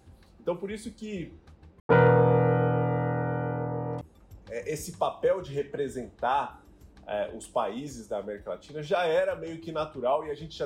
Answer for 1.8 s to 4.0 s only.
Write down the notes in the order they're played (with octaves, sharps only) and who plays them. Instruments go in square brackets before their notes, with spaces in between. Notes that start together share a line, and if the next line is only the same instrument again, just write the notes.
[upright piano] E1 A#4 B4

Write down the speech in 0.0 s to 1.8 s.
Então, por isso que